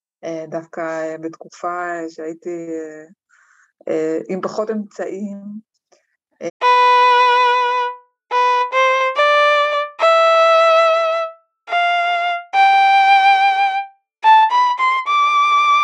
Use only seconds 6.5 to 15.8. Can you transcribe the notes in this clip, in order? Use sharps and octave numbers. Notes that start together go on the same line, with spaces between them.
B4
B4
C5
D5
E5
F5
G5
A5
B5
C6
D6